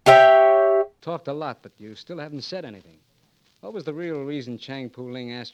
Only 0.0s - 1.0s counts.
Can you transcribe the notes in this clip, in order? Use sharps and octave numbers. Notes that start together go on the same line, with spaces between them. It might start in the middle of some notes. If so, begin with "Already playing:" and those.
G4 C#5 E5 G5